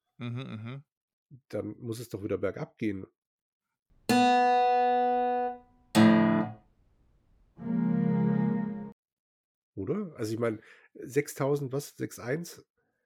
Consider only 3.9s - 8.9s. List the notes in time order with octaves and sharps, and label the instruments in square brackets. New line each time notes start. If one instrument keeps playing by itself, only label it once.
[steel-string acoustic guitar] B3
F2 A2 D3
[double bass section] C#3 F3 G#3 A#3